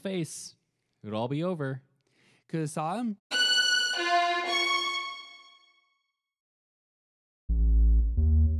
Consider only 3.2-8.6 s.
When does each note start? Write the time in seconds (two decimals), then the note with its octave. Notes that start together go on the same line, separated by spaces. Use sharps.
3.31 F#6
3.98 F4
4.47 C#6
7.49 A1
8.17 D#2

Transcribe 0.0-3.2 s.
face, it would all be over. Could have saw him,